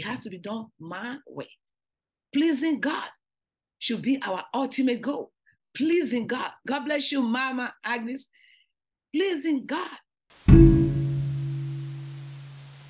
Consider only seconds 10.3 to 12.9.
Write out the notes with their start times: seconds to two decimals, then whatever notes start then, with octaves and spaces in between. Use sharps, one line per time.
10.48 C#3 E4